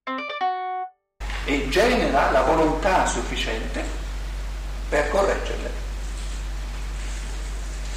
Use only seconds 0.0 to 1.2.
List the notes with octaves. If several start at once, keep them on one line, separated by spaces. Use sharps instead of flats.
C4
D5
D5
F#4